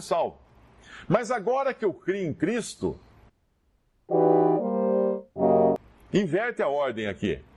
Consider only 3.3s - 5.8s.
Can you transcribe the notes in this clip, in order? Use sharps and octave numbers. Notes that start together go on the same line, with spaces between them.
E3 D#4 F#4 G4 B4 D5
G3 A#3 C5
F#2 C#3 F#3 A#3 G4 D#5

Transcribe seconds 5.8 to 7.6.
inverte a ordem aqui.